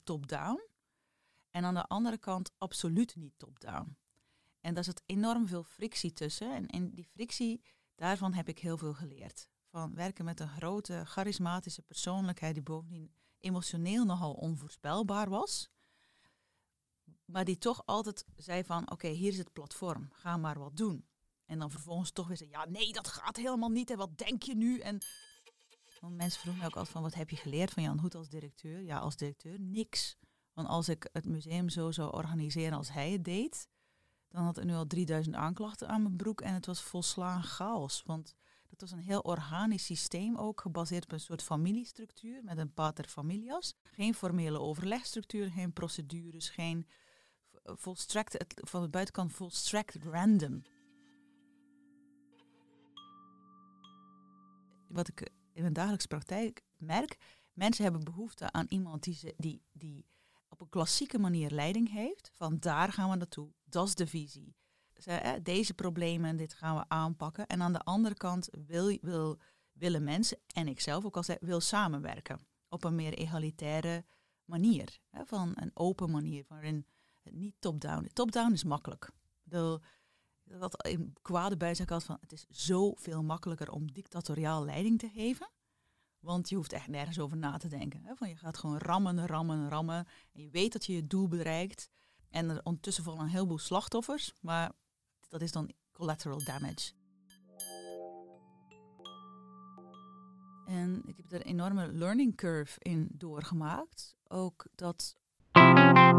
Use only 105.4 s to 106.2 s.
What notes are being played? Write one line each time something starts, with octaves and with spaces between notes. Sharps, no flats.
C3 F3 E4
C#4
C4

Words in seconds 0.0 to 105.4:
top-down. En aan de andere kant absoluut niet top-down. En daar zit enorm veel frictie tussen. En in die frictie, daarvan heb ik heel veel geleerd. Van werken met een grote, charismatische persoonlijkheid die bovendien emotioneel nogal onvoorspelbaar was. Maar die toch altijd zei van, oké, hier is het platform, ga maar wat doen. En dan vervolgens toch weer zei, ja, nee, dat gaat helemaal niet. En wat denk je nu? En want mensen vroegen me ook altijd van, wat heb je geleerd van Jan Hoed als directeur? Ja, als directeur niks. Want als ik het museum zo zou organiseren als hij het deed, dan had ik nu al 3000 aanklachten aan mijn broek en het was volslagen chaos. Want dat was een heel organisch systeem ook, gebaseerd op een soort familiestructuur met een pater familias. Geen formele overlegstructuur, geen procedures, geen volstrekt, van de buitenkant volstrekt random. Wat ik in mijn dagelijkse praktijk merk, mensen hebben behoefte aan iemand die, ze, die, die op een klassieke manier leiding heeft. Van daar gaan we naartoe, dat is de visie. Deze problemen, dit gaan we aanpakken. En aan de andere kant wil, wil, willen mensen, en ik zelf ook al zei, wil samenwerken. Op een meer egalitaire manier. Van een open manier, waarin niet top-down Top-down is makkelijk. De, dat in kwade ik altijd van, het is zoveel makkelijker om dictatoriaal leiding te geven. Want je hoeft echt nergens over na te denken. Hè? Van je gaat gewoon rammen, rammen, rammen. En je weet dat je je doel bereikt. En er ondertussen vallen een heleboel slachtoffers. Maar dat is dan collateral damage. En ik heb er een enorme learning curve in doorgemaakt. Ook dat